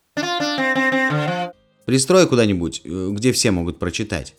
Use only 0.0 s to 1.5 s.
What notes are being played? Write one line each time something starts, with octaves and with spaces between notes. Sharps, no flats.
D4
F4
D4
C4
C4
C4
D3
F3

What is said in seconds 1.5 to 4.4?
«Пристрой куда-нибудь, э, где все могут прочитать».